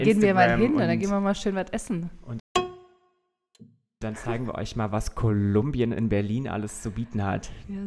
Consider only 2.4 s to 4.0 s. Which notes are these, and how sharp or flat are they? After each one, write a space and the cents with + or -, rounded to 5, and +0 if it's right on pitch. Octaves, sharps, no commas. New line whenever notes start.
F#4 -35